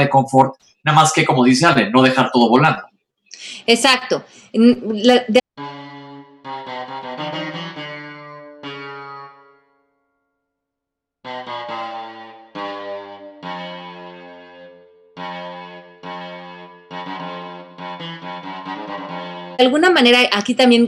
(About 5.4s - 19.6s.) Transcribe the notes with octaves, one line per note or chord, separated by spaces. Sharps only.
C#3
C3
B2
C3
B2
D3 E3
D#3 F3
E3 F#3
D3
C#3
B2
A#2
A2
G2
F2
F2
F2
F2
F#2
F2
F2
E3
F2
F#2
F#2
G#2
G2
F#2
F2